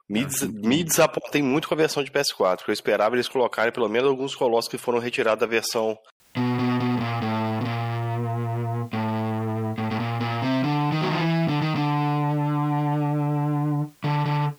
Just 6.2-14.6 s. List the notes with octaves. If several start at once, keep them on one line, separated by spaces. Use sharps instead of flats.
B2
B2
B2
A2
A#2
A2
B2
A#2
A2
A2
A2
A#2
A#2
C3
D3
D#3
F#3
F3
E3
D3
D#3
D3
D3
D3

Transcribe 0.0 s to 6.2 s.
Me, des- me desapontei muito com a versão de PS4, porque eu esperava eles colocarem pelo menos alguns colossos que foram retirados da versão